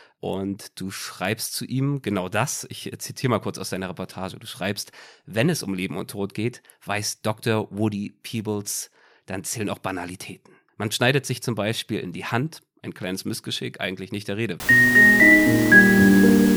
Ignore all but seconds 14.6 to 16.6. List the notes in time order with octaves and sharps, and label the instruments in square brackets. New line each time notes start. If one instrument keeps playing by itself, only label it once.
[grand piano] B2 [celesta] A#6
[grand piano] G#3 [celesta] A#6
[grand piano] D#4 [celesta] B6
[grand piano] A#2
[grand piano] G3 [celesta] G#6
[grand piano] G2
A#3